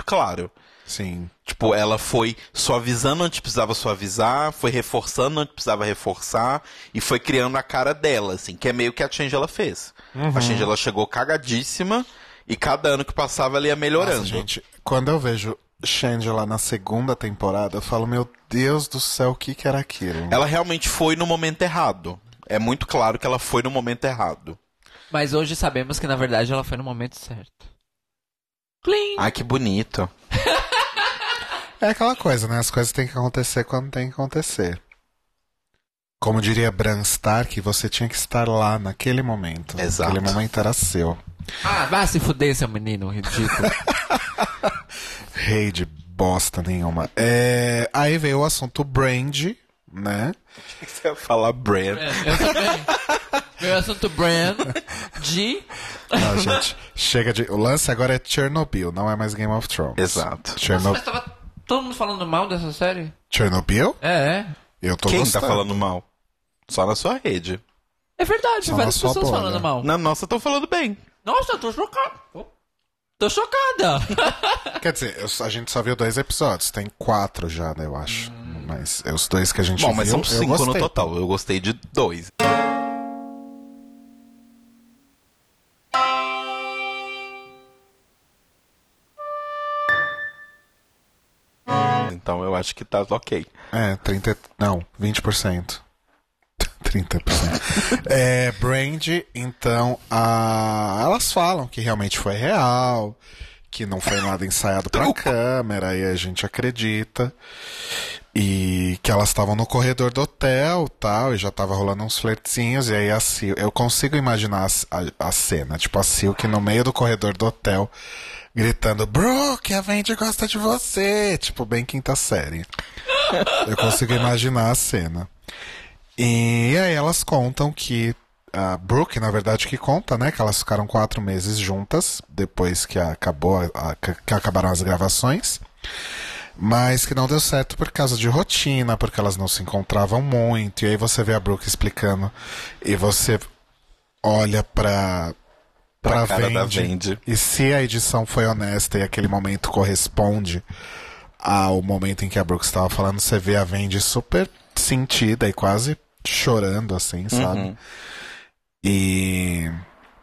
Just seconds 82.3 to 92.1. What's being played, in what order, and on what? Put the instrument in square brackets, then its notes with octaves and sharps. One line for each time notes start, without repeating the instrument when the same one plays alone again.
[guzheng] A#3 C#4
[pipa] C4 [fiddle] G4 G5 [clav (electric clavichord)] E5
[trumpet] D5
[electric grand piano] A6
[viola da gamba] A2 C#3 C#5 [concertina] B3